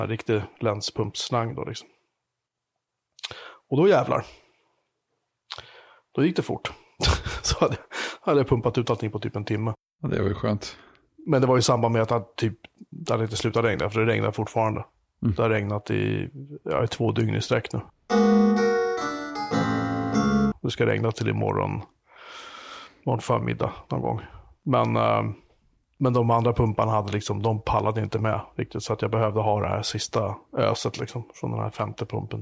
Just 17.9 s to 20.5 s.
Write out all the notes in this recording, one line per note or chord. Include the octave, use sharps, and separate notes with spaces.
G#3 A#3 B3 F#4
F#4 A#4
D4 E4
G#4
A1 F2 C4 F4 B5
C#2 A3 F5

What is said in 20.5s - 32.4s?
Det ska regna till imorgon, imorgon förmiddag någon gång. Men, eh, men de andra pumparna hade liksom, de pallade inte med riktigt. Så att jag behövde ha det här sista öset liksom, från den här femte pumpen.